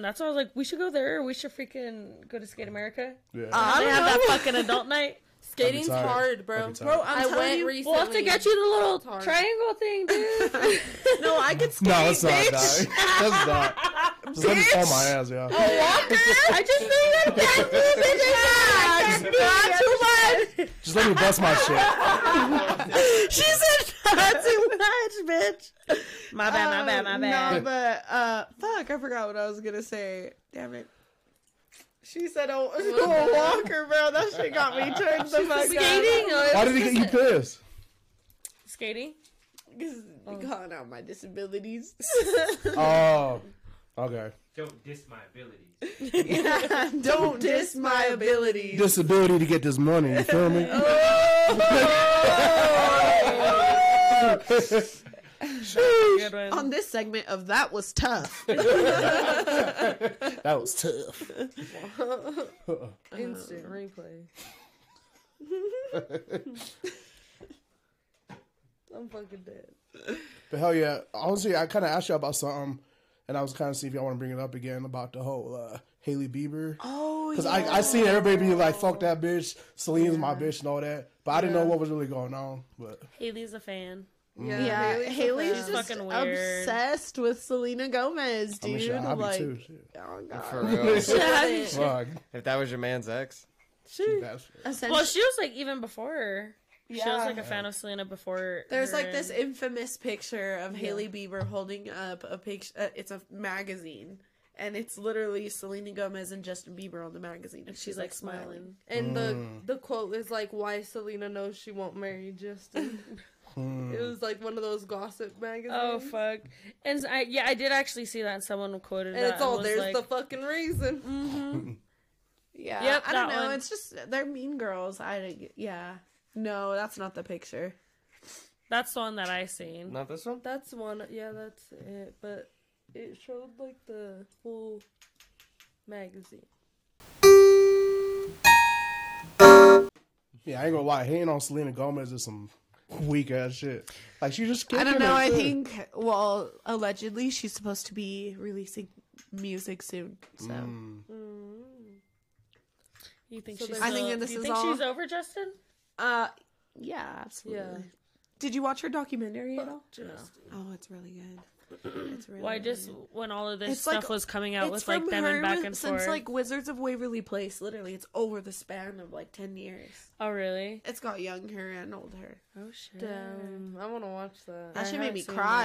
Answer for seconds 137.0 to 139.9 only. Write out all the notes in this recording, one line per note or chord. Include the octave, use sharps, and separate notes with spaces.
G4
G#5 A#5
G3 A#3 C#4